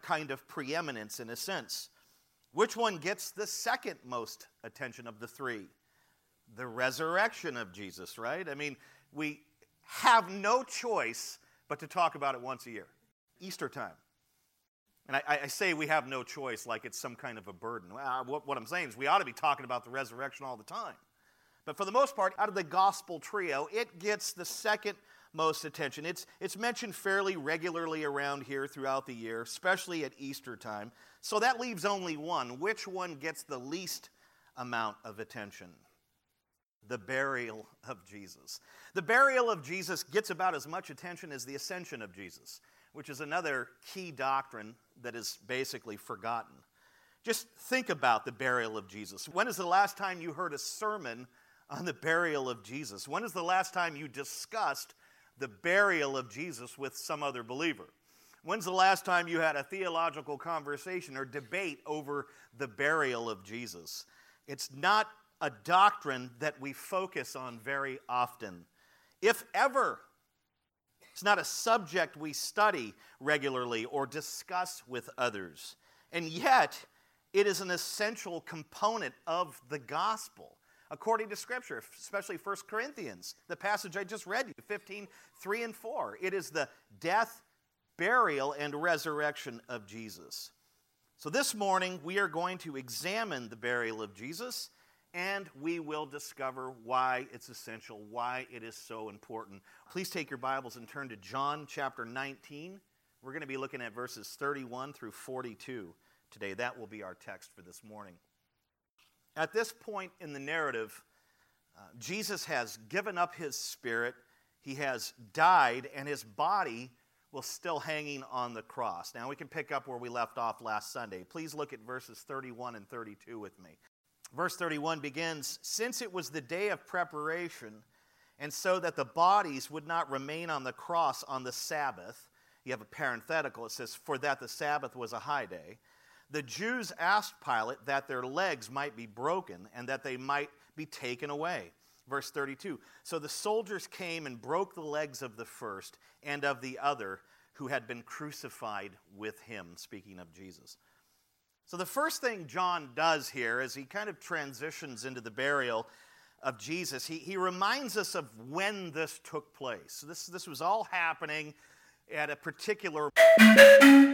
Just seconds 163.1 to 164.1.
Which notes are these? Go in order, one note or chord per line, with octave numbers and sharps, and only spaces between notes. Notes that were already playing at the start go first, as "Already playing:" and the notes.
E5
A3
C#5
C#4